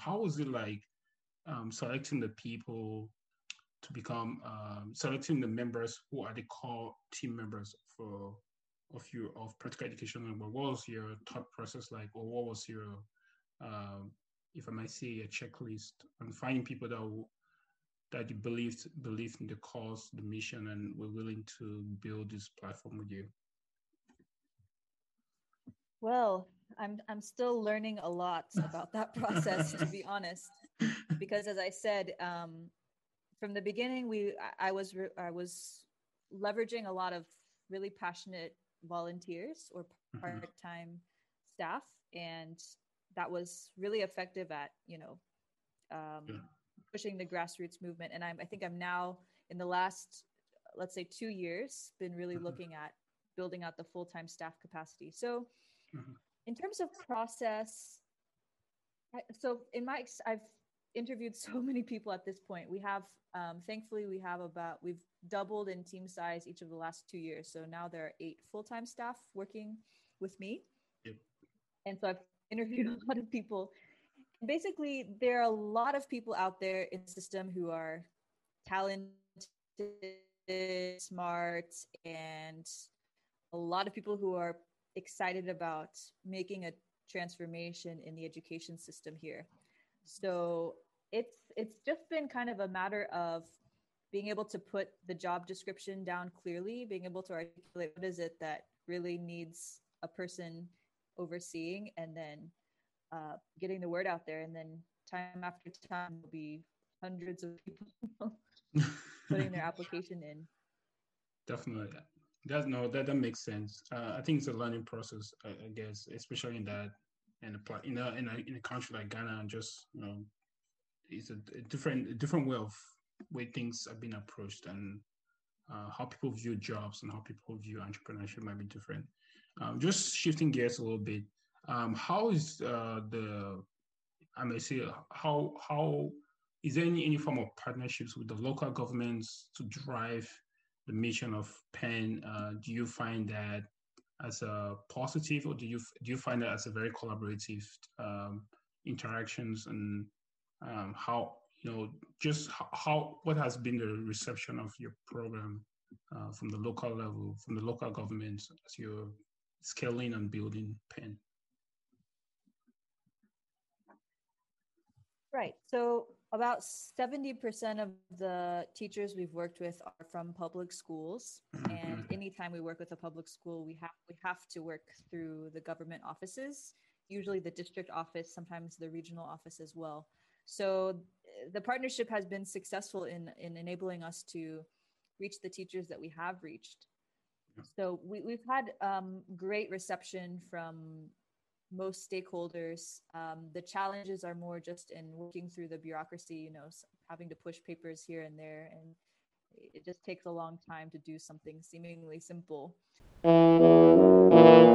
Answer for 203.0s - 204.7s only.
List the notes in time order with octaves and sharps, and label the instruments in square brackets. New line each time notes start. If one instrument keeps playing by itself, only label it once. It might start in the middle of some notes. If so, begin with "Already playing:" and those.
[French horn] E3
[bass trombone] E2 [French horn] E3
[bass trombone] F#2
[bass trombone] A#2 [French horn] E3